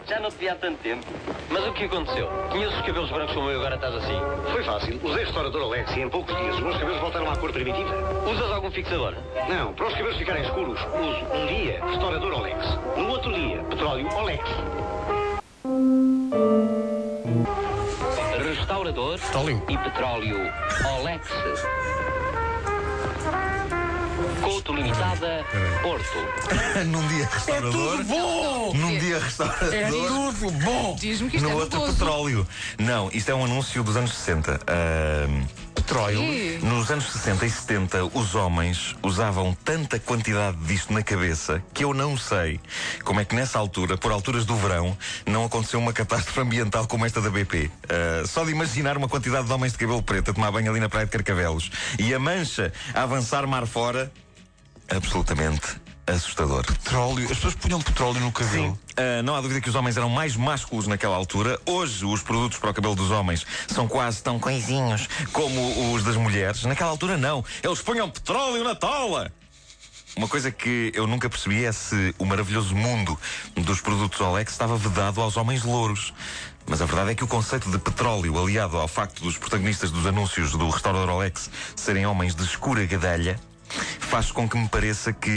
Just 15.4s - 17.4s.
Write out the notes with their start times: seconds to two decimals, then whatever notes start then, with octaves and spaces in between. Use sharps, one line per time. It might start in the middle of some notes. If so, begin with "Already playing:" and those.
15.65 C4
16.32 A3 A#3 D5
17.25 A#2 E3 D5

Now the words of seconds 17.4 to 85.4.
Restaurador Petróleo. e petróleo Olex. Couto Limitada, Porto. num dia restaurador. bom! Num dia restaurador. É tudo bom! Diz-me que isto no é outro petróleo. Não, isto é um anúncio dos anos 60. Ahm, Petróleo. Nos anos 60 e 70, os homens usavam tanta quantidade disto na cabeça que eu não sei como é que nessa altura, por alturas do verão, não aconteceu uma catástrofe ambiental como esta da BP. Ah, só de imaginar uma quantidade de homens de cabelo preto a tomar banho ali na praia de Carcavelos e a mancha a avançar mar fora, absolutamente assustador. Petróleo. As pessoas punham petróleo no cabelo. Sim. Ah, não há dúvida que os homens eram mais másculos naquela altura. Hoje, os produtos para o cabelo dos homens são quase tão coisinhos como os das mulheres. Naquela altura, não. Eles punham petróleo na tola. Uma coisa que eu nunca percebi é se o maravilhoso mundo dos produtos Olex estava vedado aos homens louros. Mas a verdade é que o conceito de petróleo, aliado ao facto dos protagonistas dos anúncios do restaurador Olex serem homens de escura gadelha, faz com que me pareça que